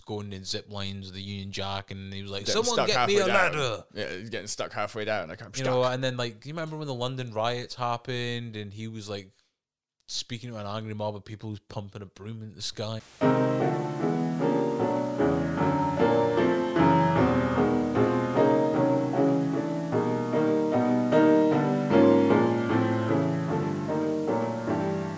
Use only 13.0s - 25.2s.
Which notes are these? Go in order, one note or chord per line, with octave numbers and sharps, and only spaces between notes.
C3 D#3 G#3 C4 D#4
D3 F3 A3 D4 F#4
E3 G#3 B3
C#3 F3 A#3 D4 G4
B2 F#3 A3 D4
E2 C#3 E3 G#3
F#2 D3 F#3
A#2 F#3 A#3 D4
F3 A3 C4
F#2 C#3 E3
E2 B2 G3 C4
D#3 G#3 B3
B2 G#3 C4 F4 G#4
C#3 F#3 A#3 D#4 G#4
C3 D#3 F#3 A3 C#4
C#3 E3 G#3 C#4 F#4
E3 A3 D4
B2 G3 A#3 D#4 G#4
D#3 G3 A#3 D#4
B2 G3 B3 D#4
D#3 G3 A#3 D#4
D3 G3 B3 D4
G#2 F3 A#3 C#4 F4
A#2 F3 G#3
A2 F3 A3 C4
C#3 E3 A3
G2 D3 F3 A3
D#3 G3 A#3 D#4
A#2 F#3 A3
G2 E3 A3 D4 G4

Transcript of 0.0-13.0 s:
going in zip lines with the Union Jack, and he was like, Getting "Someone stuck get me a halfway down. ladder." Yeah, he's getting stuck halfway down. Like I'm You stuck. know, and then like, do you remember when the London riots happened, and he was like speaking to an angry mob of people who's pumping a broom in the sky?